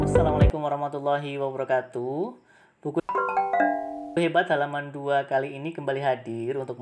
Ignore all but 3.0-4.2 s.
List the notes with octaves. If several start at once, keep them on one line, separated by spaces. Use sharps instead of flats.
B5
G4 B4 C6
A5
G5
F5
D4 E5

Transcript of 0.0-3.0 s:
Assalamualaikum warahmatullahi wabarakatuh. Buku